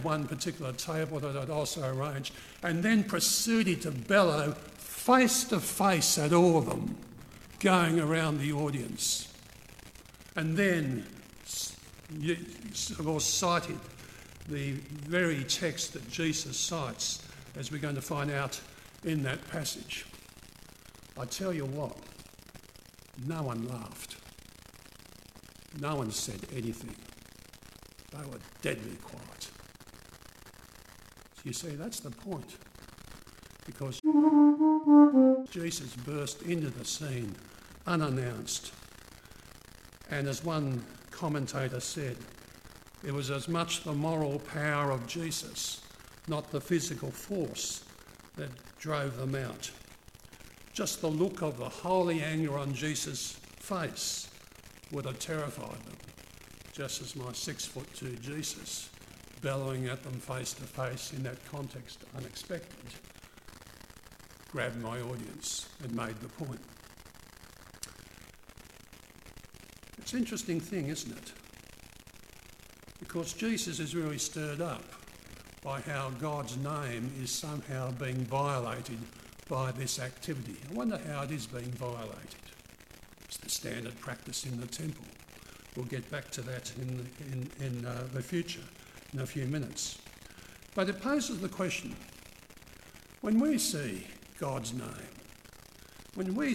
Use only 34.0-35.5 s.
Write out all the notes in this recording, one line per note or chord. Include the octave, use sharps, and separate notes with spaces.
D#4
D4
D#4
D4
D#4
D4
C4